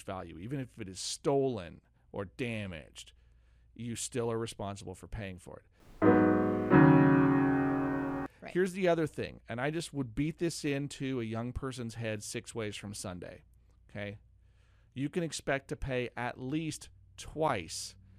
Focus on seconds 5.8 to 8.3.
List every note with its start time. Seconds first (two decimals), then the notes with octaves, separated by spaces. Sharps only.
6.02 G#2 F#3 B3
6.70 D#2 C#3 F#3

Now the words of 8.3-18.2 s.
Right. Here's the other thing, and I just would beat this into a young person's head six ways from Sunday. Okay? You can expect to pay at least twice